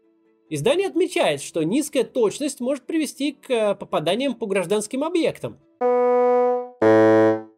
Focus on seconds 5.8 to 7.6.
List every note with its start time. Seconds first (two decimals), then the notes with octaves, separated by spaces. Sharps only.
5.81 B3
6.82 A2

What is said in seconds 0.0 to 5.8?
Издание отмечает, что низкая точность может привести к э, попаданиям по гражданским объектам,